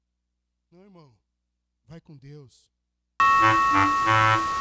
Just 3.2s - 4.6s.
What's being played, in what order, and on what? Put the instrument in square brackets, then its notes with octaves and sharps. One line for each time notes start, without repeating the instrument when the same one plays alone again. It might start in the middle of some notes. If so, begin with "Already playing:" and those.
Already playing: [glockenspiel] C#6 E6 A#6 E7
[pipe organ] A2
G2
A2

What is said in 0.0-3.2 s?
Não, irmão, vai com Deus,